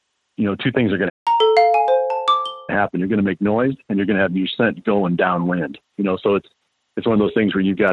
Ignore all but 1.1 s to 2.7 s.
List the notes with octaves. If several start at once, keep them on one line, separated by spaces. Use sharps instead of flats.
A#5
A4
F5
G#5
C5
A5
D6
G7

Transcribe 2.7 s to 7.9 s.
to happen. You're going to make noise, and you're going to have your scent going downwind. You know, so it's it's one of those things where you've got